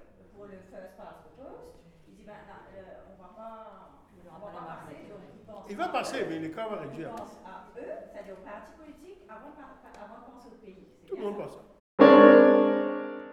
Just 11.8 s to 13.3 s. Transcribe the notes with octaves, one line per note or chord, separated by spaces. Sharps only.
G#3 C4 D4 A#4 C#5 D5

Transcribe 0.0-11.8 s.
pour le first past the post, il dit ben non, euh, on va pas, Il on va pas passer, donc il pense. Il va à passer, mais l'écart va Il réduire. pense à eux, c'est-à-dire aux partis politiques, avant, de par- avant de penser au pays. Tout le monde pense ça.